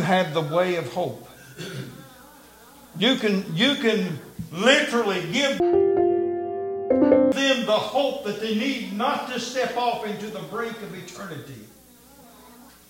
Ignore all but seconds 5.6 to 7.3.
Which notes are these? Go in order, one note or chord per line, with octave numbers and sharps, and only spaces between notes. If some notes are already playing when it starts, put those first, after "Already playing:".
Already playing: F4
G4
F4
C4
D4
C4